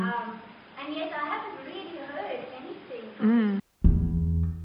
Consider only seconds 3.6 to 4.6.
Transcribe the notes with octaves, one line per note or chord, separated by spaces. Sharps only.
E2